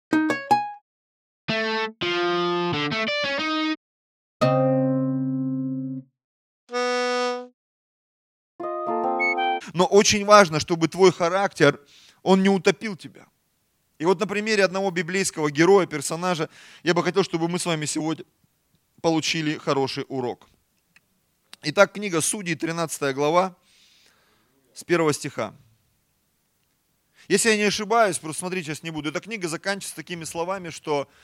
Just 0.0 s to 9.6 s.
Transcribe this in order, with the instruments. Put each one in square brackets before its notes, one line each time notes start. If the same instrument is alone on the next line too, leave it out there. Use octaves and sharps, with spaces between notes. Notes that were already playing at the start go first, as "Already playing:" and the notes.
[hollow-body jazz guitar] D#4
C#5
G#5
[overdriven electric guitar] A3
F3
D3
A3
D5
C#4
D#4
[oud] C#3 C4 D#5
[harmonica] B3
[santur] F4 D#5
A#3 F4 A4
C4
[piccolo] C#7
G5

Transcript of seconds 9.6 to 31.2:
Но очень важно, чтобы твой характер он не утопил тебя. И вот на примере одного библейского героя, персонажа, я бы хотел, чтобы мы с вами сегодня получили хороший урок. Итак, книга Судей, 13 глава, с 1 стиха. Если я не ошибаюсь, просто смотрите, сейчас не буду, эта книга заканчивается такими словами, что